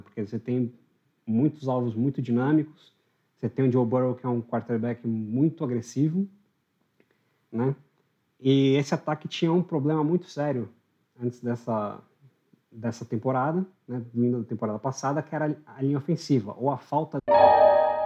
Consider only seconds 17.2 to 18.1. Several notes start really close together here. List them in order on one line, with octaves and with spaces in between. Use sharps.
D5 A#5 G#5 D#5 G5